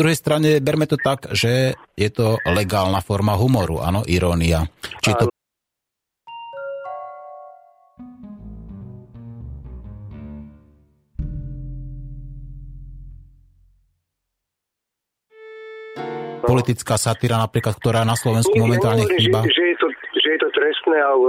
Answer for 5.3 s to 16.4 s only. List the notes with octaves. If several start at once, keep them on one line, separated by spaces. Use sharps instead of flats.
A#5 F7
C#5 F6
D5 F5 F#5 C#6
B3
G#3
A1
G2
B2
A#2
C#2
B1
G#2
D2
F1 D3
A4
D3 E3 A#3 F4 F#4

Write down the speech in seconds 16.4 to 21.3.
Áno. politická satíra napríklad, ktorá na Slovensku Nie, momentálne nehovorím, chýba. Že, že, je to, že je to trestné alebo